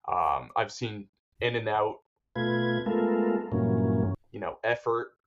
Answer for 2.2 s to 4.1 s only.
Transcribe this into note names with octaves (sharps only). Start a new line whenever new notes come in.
B2 A3 F4 B4 G#6
G#3 A3 B3 F4 A4 A#4
G2 A#2 E3 F#3 A#3 C#4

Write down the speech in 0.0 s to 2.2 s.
Um, I've seen in and out,